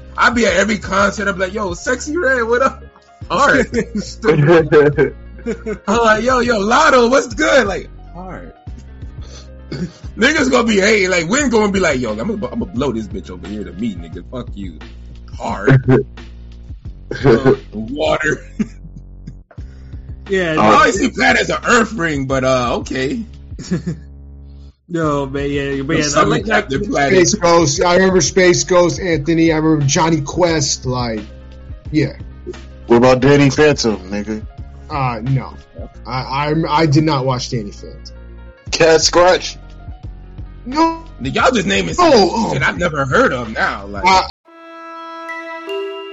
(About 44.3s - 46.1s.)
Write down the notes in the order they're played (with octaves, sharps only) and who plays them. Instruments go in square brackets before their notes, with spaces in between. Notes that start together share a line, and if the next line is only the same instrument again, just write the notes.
[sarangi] E4
[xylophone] B6
G4 F7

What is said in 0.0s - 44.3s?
I'd be at every concert. I'd be like, yo, Sexyy Red, what up? Hard. I'm like, yo, yo, Latto, what's good? Like, hard. Niggas gonna be hating. Like, Win gonna be like, yo, I'm gonna, I'm gonna blow this bitch over here to me, nigga. Fuck you. Hard. Uh, water. yeah, I no, always see Pat as an earth ring, but uh, okay. no, man, yeah, but yeah, I like that. Space Ghost. I remember Space Ghost, Anthony. I remember Jonny Quest. Like, yeah. what about Danny Phantom, nigga? Uh, no. I, I, I did not watch Danny Phantom. Cat Scratch? No, Y'all just naming some Oh, oh. shit I've never heard of now. Like, I,